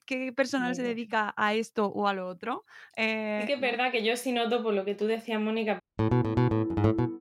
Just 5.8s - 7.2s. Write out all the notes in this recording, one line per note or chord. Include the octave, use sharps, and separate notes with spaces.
A2
B2
A2
B2
A2
F#2
G#2
A2
B2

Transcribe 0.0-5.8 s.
personal se dedica a esto o a lo otro? es que es eh, verdad que yo sí noto por lo que tú decías, Mónica,